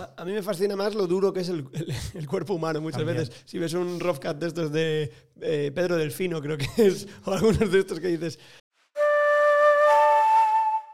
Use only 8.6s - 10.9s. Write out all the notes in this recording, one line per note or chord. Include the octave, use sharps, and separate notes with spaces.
D5
A5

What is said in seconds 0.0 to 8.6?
A, a mí me fascina más lo duro que es el, el- el cuerpo humano muchas También. veces. Si ves un rough cut de estos de eh, Pedro Delfino, creo que es, o algunos de estos que dices,